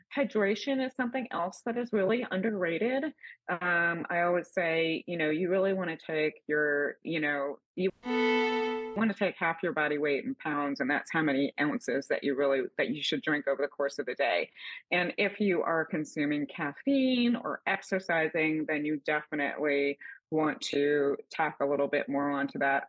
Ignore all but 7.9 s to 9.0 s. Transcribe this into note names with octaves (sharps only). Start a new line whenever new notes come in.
B3 A4